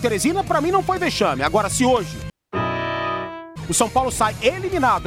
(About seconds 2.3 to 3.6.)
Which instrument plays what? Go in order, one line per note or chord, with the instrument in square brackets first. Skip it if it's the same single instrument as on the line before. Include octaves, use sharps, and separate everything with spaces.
[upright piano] B1 F#2 [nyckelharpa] E4 [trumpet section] D5 D#5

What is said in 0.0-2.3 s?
Teresina para mim não foi vexame. Agora se hoje